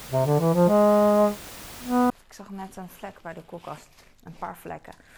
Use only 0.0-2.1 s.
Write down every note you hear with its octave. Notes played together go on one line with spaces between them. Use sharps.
C3
D3
E3
F3
G#3
B3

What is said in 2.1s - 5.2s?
ik zag net een vlek bij de koelkast. Een paar vlekken.